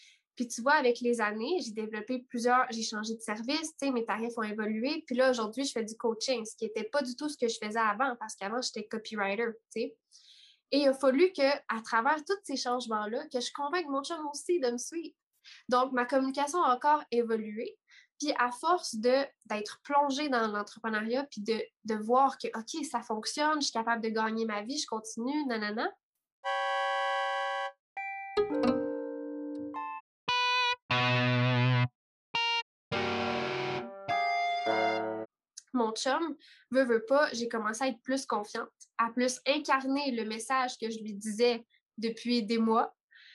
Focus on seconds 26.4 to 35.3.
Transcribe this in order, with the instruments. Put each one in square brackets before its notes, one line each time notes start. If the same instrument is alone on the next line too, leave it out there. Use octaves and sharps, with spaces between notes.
[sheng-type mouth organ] C#5 G5 B5
[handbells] G5 B6 D7
[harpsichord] G#4
[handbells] D4 A#4 C5
[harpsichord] B3 C4
[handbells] A5 C6
[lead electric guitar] B4
B2
A#4
[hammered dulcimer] G3 [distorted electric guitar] A#3 F#4
[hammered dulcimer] G4 G#4 [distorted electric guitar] F5
[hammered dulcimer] A2 F#3 B5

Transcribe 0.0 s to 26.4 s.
Puis tu vois, avec les années, j'ai développé plusieurs, j'ai changé de service, tu sais, mes tarifs ont évolué. Puis là, aujourd'hui, je fais du coaching, ce qui n'était pas du tout ce que je faisais avant, parce qu'avant, j'étais copywriter, tu sais. Et il a fallu que, à travers tous ces changements-là, que je convainque mon chum aussi de me suivre. Donc, ma communication a encore évolué. Puis à force de d'être plongée dans l'entrepreneuriat, puis de, de voir que, OK, ça fonctionne, je suis capable de gagner ma vie, je continue, nanana,